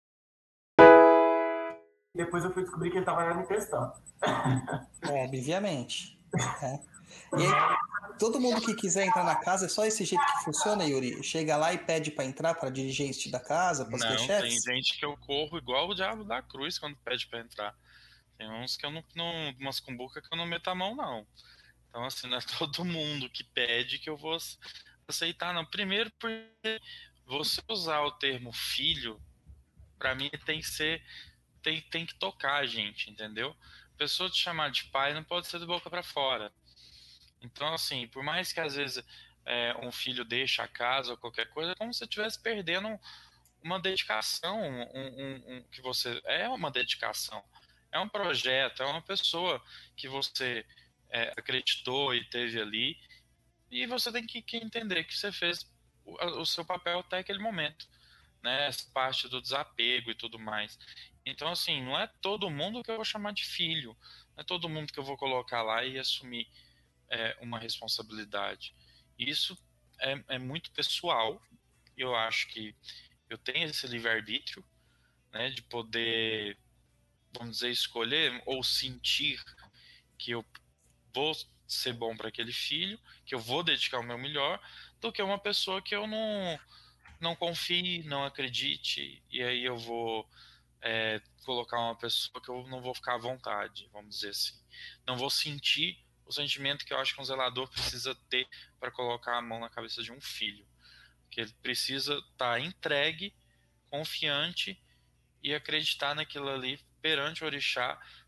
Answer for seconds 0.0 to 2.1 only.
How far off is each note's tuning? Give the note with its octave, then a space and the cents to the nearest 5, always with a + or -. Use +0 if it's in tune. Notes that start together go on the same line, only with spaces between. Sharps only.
E4 +0 G#4 +0 B4 +0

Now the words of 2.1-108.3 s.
depois eu fui descobrir que ele tava me testando. Obviamente. É. E aí, todo mundo que quiser entrar na casa, é só esse jeito que funciona, Yuri? Chega lá e pede para entrar para dirigente da casa, para os Não, chefes? tem gente que eu corro igual o diabo da cruz quando pede pra entrar. Tem uns que eu não, não umas cumbuca que eu não meto a mão, não. Então, assim, não é todo mundo que pede que eu vou aceitar, não. Primeiro, porque você usar o termo filho, pra mim tem que ser. Tem, tem que tocar a gente, entendeu? A pessoa te chamar de pai não pode ser de boca pra fora. Então, assim, por mais que às vezes é, um filho deixe a casa ou qualquer coisa, é como se estivesse perdendo uma dedicação, um, um- que você é uma dedicação, é um projeto, é uma pessoa que você é, acreditou e teve ali, e você tem que, que entender que você fez o, o seu papel até aquele momento, né? Parte do desapego e tudo mais. Então, assim, não é todo mundo que eu vou chamar de filho, não é todo mundo que eu vou colocar lá e assumir é, uma responsabilidade. Isso é, é muito pessoal. Eu acho que eu tenho esse livre-arbítrio, né, de poder, vamos dizer, escolher ou sentir que eu vou ser bom para aquele filho, que eu vou dedicar o meu melhor, do que uma pessoa que eu não, não confie, não acredite, e aí eu vou é, colocar uma pessoa que eu não vou ficar à vontade, vamos dizer assim. Não vou sentir o sentimento que eu acho que um zelador precisa ter para colocar a mão na cabeça de um filho. Que ele precisa estar entregue, confiante e acreditar naquilo ali perante o orixá